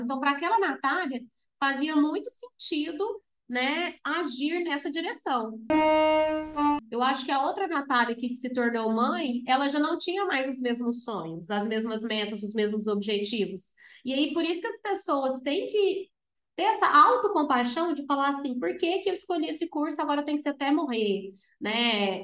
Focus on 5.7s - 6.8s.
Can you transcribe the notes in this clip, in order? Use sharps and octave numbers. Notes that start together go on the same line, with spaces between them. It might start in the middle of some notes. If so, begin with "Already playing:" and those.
Already playing: D#4
D4